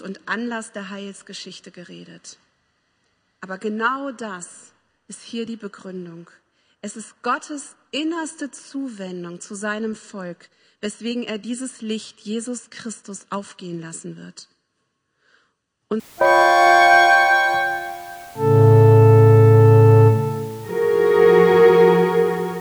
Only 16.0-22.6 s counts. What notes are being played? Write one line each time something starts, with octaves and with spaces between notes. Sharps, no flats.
F4 C#5 D#5 G5 B5 C#6
A2 C#3 A4
F3 F#4 G#4 A#4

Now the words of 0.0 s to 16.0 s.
und Anlass der Heilsgeschichte geredet. Aber genau das ist hier die Begründung. Es ist Gottes innerste Zuwendung zu seinem Volk, weswegen er dieses Licht Jesus Christus aufgehen lassen wird. Und